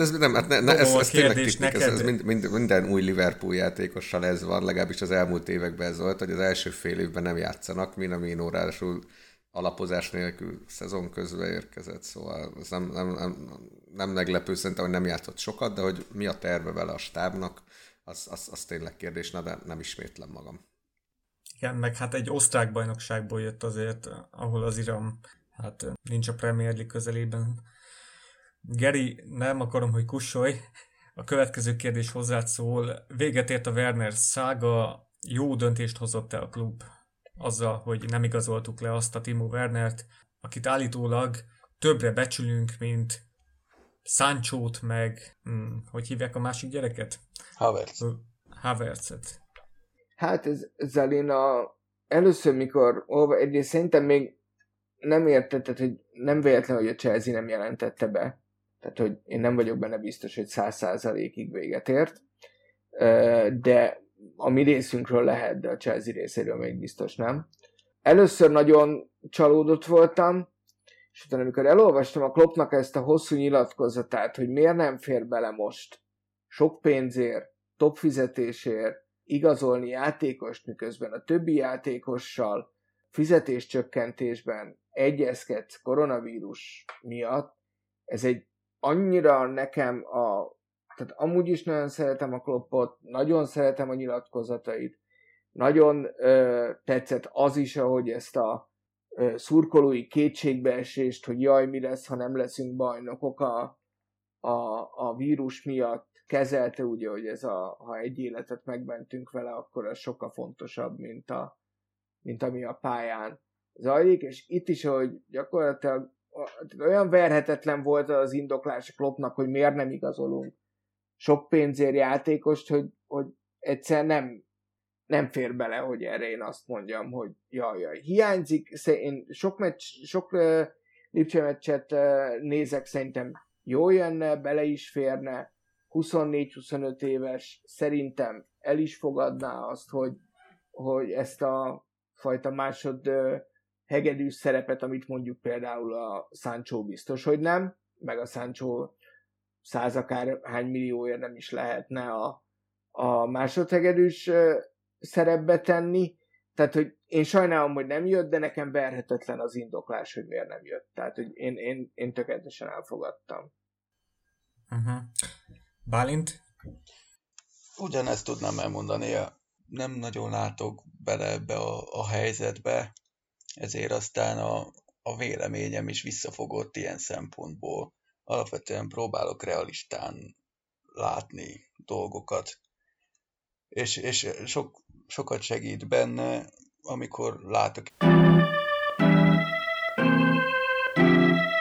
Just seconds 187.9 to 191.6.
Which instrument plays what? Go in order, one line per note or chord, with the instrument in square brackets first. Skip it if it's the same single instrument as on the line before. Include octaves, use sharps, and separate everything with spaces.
[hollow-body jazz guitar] E2 E3 G3 C4 F4 [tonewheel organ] D5
[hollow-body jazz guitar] E2 E3 G3 D4 [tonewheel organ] E5
[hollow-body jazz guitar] C3 E3 A#3 [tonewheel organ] C5
[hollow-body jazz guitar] D3 F3 C4 G4 [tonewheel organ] E5